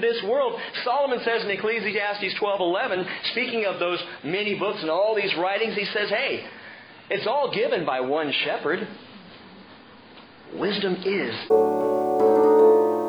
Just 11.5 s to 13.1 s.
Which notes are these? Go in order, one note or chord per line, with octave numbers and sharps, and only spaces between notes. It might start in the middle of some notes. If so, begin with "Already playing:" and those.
Already playing: A2 F#3 A3 D4
F#3 A3
A2 E4
D#4
D4
D#4
F3 A3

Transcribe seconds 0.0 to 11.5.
this world. Solomon says in Ecclesiastes 12:11, speaking of those many books and all these writings, he says, "Hey, it's all given by one shepherd. Wisdom is